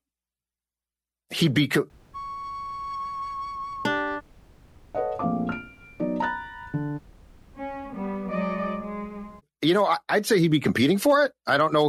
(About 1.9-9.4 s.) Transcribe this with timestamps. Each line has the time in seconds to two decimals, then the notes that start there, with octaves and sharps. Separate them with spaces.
2.13 C#6
3.85 D4 G4
4.95 A4 B4 C#5 D#5 F#5
5.19 A#1 A#2 A3 C4 F5 D6
5.49 F6 D7
6.00 F#3 B3 D#4 D5
6.20 A#5 B5 F#6 A6
6.74 D3
7.58 C#4
7.95 G3 B3
8.30 F#3 G#3 D5 D#5
8.78 G#3